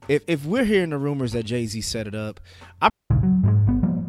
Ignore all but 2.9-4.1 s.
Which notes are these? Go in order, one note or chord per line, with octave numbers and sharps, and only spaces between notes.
D#1 A#1 G#2 C#3
F#3
G#2 G3 G#3
G#1 B3
F3 G3 A#3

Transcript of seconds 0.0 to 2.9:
if if we're hearing the rumors that Jay Z set it up, I